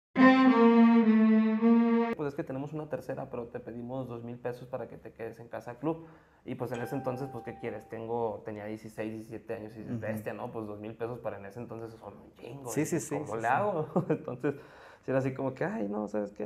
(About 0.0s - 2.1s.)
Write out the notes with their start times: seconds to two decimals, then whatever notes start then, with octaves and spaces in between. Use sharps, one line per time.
0.23 C4
0.51 A#3
1.07 A3
1.64 A#3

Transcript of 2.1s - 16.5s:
Pues es que tenemos una tercera, pero te pedimos dos mil pesos para que te quedes en casa club. Y pues en ese entonces, pues ¿qué quieres? Tengo, tenía 16, 17 años y dices, bestia, ¿no? Pues dos mil pesos para en ese entonces son un chingo. Sí, sí, sí, ¿Cómo sí, le sí. hago? entonces, sí era así como que, ay, no, ¿sabes qué?